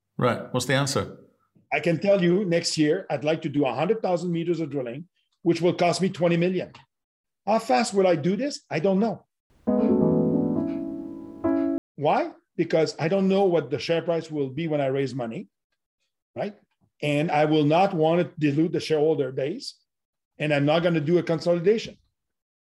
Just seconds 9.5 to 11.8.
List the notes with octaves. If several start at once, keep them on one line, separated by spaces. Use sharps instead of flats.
G#3 B3
A3 C#4
F#3 A3
E3 G#3
G#3 B3
B3 D4
C#4 E4
C#4 E4